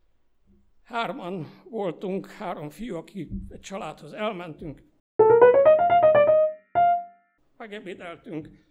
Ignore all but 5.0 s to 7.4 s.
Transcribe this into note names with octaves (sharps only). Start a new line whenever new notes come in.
A4
A#4
B4
C#5
D#5
F5
F5
D#5
D5
D#5
F5